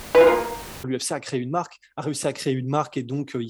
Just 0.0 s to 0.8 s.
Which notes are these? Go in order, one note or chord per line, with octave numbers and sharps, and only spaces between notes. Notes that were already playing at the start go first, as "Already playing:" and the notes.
B4
F4
A#3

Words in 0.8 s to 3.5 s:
L'UFC a créé une marque, a réussi à créer une marque et donc euh, ils